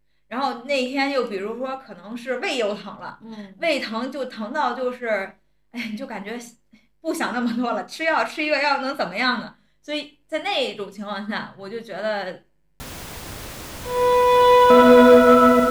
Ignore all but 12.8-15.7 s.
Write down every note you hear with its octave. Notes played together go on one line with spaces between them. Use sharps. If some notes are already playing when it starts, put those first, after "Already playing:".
B4
B3 E5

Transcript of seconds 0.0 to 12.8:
然后那天又比如说可能是胃又疼了，嗯胃疼就疼到就是，哎，你就感觉不想那么多了，吃药吃一个药能怎么样呢？所以在那种情况下，我就觉得